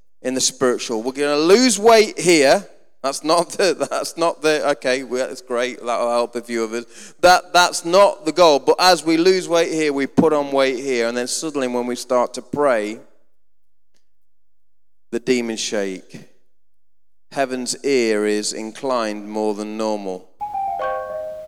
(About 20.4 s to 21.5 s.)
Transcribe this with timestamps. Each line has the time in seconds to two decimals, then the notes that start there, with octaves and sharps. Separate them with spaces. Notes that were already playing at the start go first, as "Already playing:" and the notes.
20.41 G#5
20.54 G5
20.67 F5
20.79 C5 D#5 G5 C#6 G6
21.10 D#5